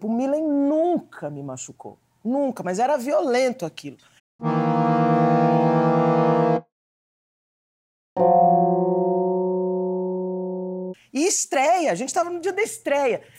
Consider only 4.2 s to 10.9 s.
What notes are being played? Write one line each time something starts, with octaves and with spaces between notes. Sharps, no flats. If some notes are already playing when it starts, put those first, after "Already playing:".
D#3 E3 A#3
F3 F#3